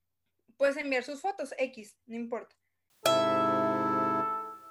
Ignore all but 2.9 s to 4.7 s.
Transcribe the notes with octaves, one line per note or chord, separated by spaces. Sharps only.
G#2 C3 E4 A4 E5